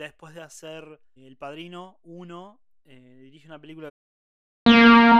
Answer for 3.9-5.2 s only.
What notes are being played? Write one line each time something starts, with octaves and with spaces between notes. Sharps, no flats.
A#3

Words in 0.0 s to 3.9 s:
después de hacer El Padrino 1, eh, dirige una película